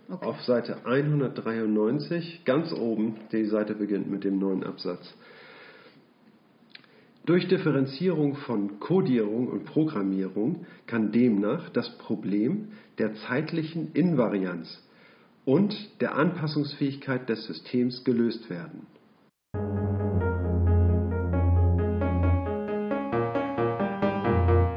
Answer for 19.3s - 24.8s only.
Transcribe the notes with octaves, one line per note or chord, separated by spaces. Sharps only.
G2 G#3
G#3
G2
G#3
F2
A#4
G#3
G#3
G#3
A#4
C#4
G#4
G#3
C#4
C#4
G#3
G#3
C#4
A#2
C#4
A#2
G3
G#2 G3
A#2
F2
A#2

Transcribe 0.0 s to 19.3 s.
Okay. auf Seite 193, ganz oben, die Seite beginnt mit dem neuen Absatz. Durch Differenzierung von Codierung und Programmierung kann demnach das Problem der zeitlichen Invarianz und der Anpassungsfähigkeit des Systems gelöst werden.